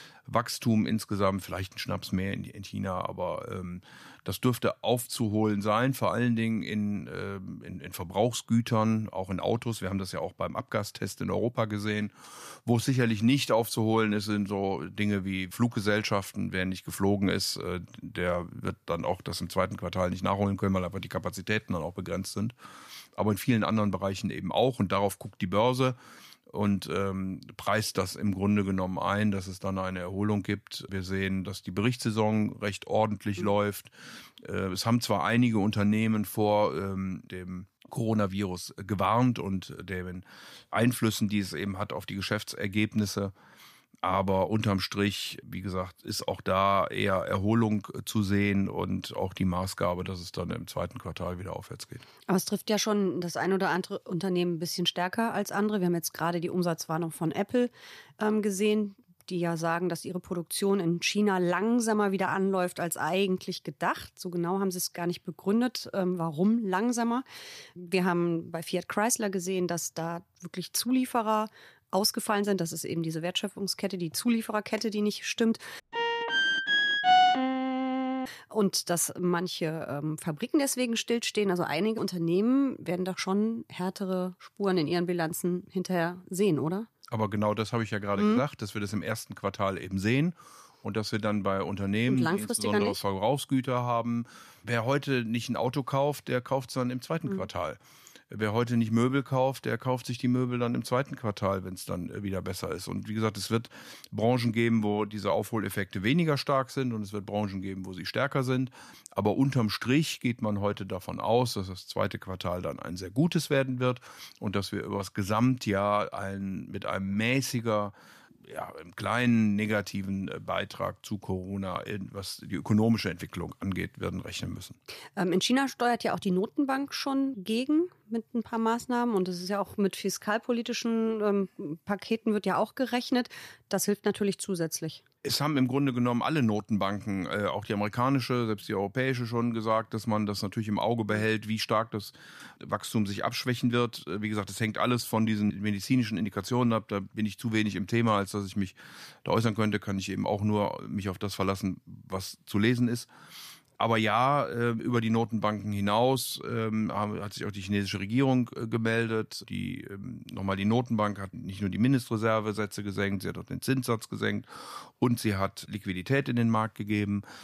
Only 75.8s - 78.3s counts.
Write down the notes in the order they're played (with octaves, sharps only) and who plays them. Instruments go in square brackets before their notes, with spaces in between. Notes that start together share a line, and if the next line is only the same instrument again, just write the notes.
[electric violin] A#4
G6
G#6
F#5
C4